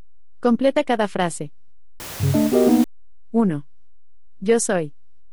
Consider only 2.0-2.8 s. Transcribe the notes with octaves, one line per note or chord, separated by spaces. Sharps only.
G2 C#3
A3 D4 D#5
B3 F#4 G4 A#4 D#5
A#3 B3 D#4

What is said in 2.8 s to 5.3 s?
1. Yo soy.